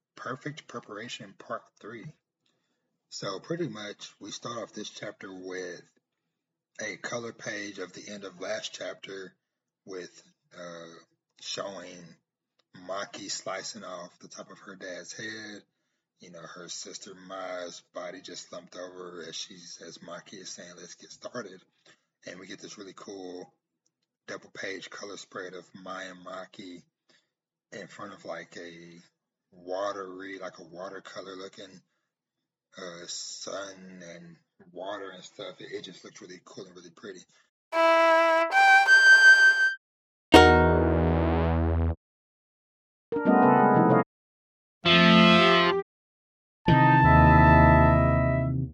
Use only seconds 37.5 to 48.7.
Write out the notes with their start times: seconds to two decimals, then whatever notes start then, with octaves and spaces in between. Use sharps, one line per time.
37.75 E4
38.53 G5
38.89 G6
40.34 E2 D#4 F#4 A#4
43.12 D4 A#4
43.25 G3 A3 B3 C#4 F4 D#5
43.42 C#3 B3 C4 A4 B4
43.57 G#3 G#4
43.74 C3 F3 A3 D#4 E4
43.89 C3 A4 C#5 D#5 F5
44.86 F2 F3 A3 E5
45.40 G4
46.68 C3 D#3 E3 D#4 A5
47.04 D#2 E4 D#5 E5